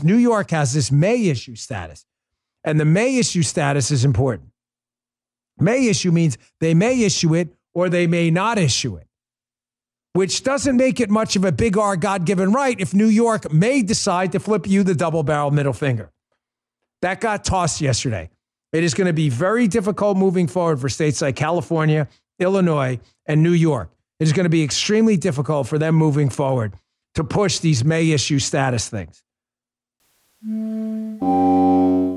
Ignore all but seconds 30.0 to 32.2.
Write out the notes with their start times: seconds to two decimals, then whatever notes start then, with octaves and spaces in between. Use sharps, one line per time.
30.43 A3
31.21 F#2 G5